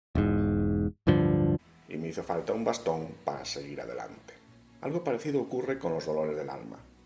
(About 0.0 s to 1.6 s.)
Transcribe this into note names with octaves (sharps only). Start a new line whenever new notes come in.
E1 G#2
D1 G2 D3 F3